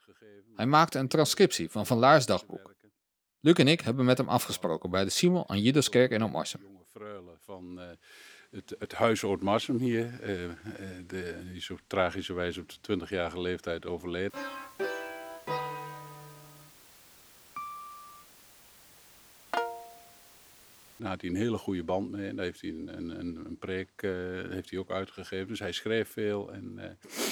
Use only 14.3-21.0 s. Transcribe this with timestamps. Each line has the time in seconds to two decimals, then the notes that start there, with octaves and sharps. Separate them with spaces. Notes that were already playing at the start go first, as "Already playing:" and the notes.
14.33 C4 C#4 D#4
14.79 D#4 E4 G4 B4 D5
15.47 D3 D#4 B4 D#5
17.56 D6
19.54 F4 A#4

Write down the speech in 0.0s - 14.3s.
Hij maakte een transcriptie van Van Laars dagboek. Luc en ik hebben met hem afgesproken bij de Simon aan Jidderskerk in Omarsum. jonge freule van eh, het, het huis Oud-Marsum hier. eh, eh, de, die is op tragische wijze op de 20-jarige leeftijd overleden.